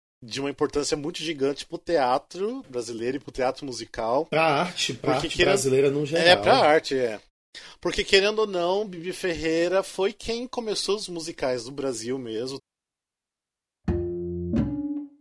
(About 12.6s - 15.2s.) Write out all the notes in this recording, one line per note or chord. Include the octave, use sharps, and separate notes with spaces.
F2
C#4 D4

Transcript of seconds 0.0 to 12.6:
de uma importância muito gigante pro teatro brasileiro e pro teatro musical. Pra arte, pra arte querendo... brasileira no geral. É, pra arte, é. Porque, querendo ou não, Bibi Ferreira foi quem começou os musicais do Brasil mesmo, o